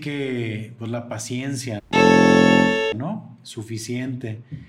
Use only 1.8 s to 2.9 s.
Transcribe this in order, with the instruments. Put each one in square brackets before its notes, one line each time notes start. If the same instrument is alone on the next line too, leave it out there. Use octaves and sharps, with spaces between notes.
[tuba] F1 [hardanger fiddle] A4 C#5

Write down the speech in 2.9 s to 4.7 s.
¿no? Suficiente